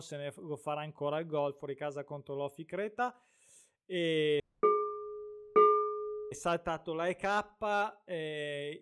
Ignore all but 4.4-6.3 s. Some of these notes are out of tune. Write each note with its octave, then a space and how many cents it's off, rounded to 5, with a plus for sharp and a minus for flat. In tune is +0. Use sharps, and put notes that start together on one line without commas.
G#4 +15
G#4 +25